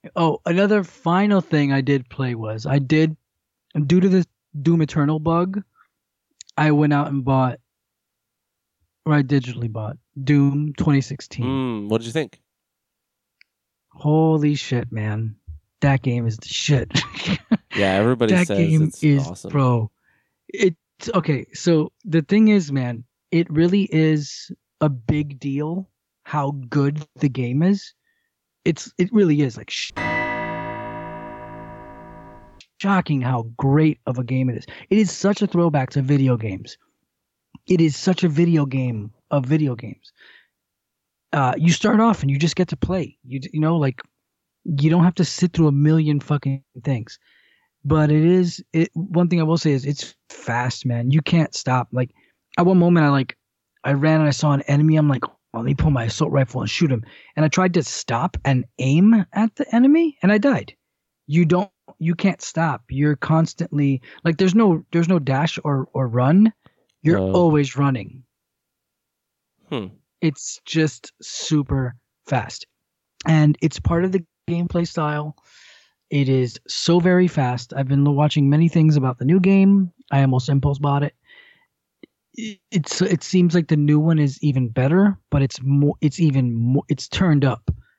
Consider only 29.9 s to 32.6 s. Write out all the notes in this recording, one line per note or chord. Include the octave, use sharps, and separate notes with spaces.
A1 B6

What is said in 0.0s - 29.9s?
Oh, another final thing I did play was I did, due to this Doom Eternal bug, I went out and bought, or I digitally bought Doom 2016. Mm, what did you think? Holy shit, man. That game is the shit. Yeah, everybody that says game it's is, awesome. bro. It's okay. So the thing is, man, it really is a big deal how good the game is. It's it really is like